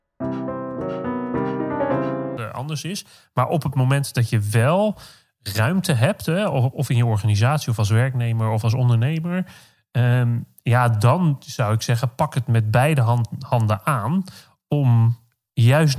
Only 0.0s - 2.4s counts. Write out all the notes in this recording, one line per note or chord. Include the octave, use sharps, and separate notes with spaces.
C3 E3 G3
C4
C3 D#3 F#3
B3
C3 D#3 G3
D#4
D4
C#4
C#3 E3 G3 C4